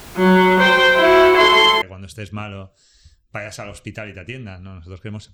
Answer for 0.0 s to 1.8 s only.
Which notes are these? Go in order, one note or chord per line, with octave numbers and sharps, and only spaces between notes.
F#3
C5 G5
E4 F#4
A4 C6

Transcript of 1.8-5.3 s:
que cuando estés malo vayas al hospital y te atiendan. No, nosotros queremos